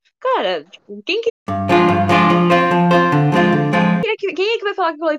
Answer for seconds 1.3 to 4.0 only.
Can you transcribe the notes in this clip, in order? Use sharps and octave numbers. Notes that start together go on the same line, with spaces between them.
G2
F3 G#3 D4 F4
G2
F3 G#3 D4 F4
F3
C4 F4 C5
F3
C4 F4 C5
D3
F3 G#3 C4 F4
D3
F3 G#3 C4 F4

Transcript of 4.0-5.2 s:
é que, quem é que vai falar que aquilo aí